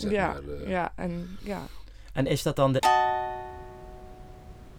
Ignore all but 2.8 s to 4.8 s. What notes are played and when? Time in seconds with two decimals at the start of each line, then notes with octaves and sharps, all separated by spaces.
2.83 F#4 D#5 A5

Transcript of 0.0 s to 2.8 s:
zeg ja, maar. ja, en ja. En is dat dan de